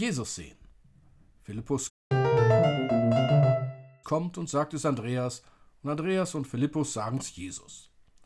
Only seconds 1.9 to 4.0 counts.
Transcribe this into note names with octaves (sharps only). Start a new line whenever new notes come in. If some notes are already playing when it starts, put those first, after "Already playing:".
C3 G4
A#4
C3
A#2 A4
E5
E3
D3 F5
C3
A#2 E5
A#2
E5
C3 F5
D3 E5
C3 E5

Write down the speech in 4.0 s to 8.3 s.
kommt und sagt es Andreas, und Andreas und Philippus sagen's Jesus.